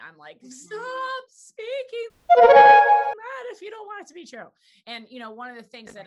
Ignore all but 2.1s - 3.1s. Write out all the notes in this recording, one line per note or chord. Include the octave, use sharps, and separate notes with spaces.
F5
B4
A#4
C#5
G#5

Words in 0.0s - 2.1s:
I'm like, mm-hmm. stop speaking